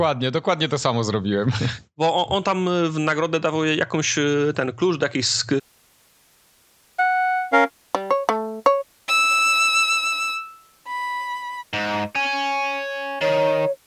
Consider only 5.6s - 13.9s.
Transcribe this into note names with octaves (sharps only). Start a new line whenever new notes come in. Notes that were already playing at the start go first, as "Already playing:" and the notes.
F#5
C#4 A#4 F5
G3
C#5
A3
C#5
E6
B5
G#2
C#5 G#5
D#3 C#5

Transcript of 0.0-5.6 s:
Dokładnie, dokładnie to samo zrobiłem. Bo on, on tam y, w nagrodę dawał jakąś y, ten klucz do jakiejś sk-